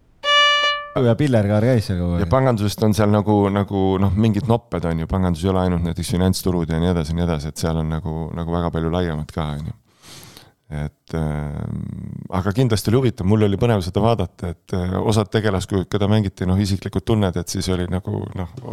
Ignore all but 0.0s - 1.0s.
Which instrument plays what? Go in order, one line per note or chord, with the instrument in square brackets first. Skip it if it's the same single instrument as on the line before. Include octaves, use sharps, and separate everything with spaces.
[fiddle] D5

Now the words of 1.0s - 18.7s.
pidu ja pillerkaar käis seal kogu aeg. ja pangandusest on seal nagu, nagu noh, mingid nopped on ju, pangandus ei ole ainult näiteks finantsturud ja nii edasi ja nii edasi, et seal on nagu, nagu väga palju laiemat ka, on ju. et äh, aga kindlasti oli huvitav, mul oli põnev seda vaadata, et äh, osad tegelaskujud, keda mängiti, noh, isiklikult tunned, et siis oli nagu noh,